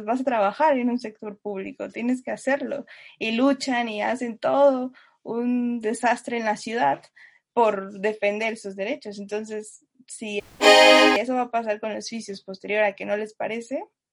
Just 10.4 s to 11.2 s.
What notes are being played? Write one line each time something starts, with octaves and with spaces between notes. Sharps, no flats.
C4 D#4 G#4 D#5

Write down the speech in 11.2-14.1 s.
eso va a pasar con los vicios posterior a que no les parece,